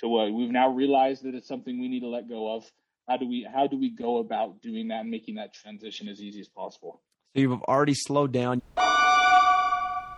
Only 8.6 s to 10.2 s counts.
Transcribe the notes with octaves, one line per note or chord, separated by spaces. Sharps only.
F#5 D6